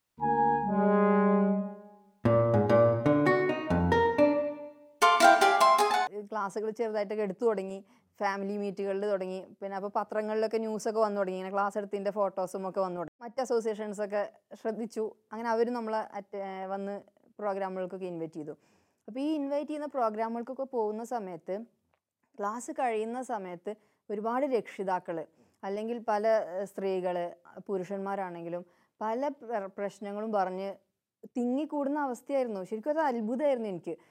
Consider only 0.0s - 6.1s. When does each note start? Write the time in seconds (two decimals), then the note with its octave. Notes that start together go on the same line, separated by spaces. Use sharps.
0.20 D2 A#3 G#5 A#5
0.64 G3 G#3
2.25 A#2
2.54 G#2
2.69 A#2
3.06 D3
3.26 F#4
3.49 D#4
3.70 F2
3.92 A#4
4.18 D4
5.02 A4 F5 C6 D6
5.20 E4 F5 G5
5.41 G4 D5 F5 G#5
5.60 E5 C6
5.78 G#4 G#5
5.91 F#5 A5